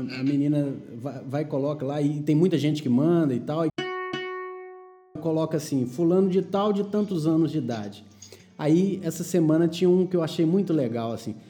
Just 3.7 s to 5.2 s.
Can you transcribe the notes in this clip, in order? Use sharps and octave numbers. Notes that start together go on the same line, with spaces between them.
F#4
F#4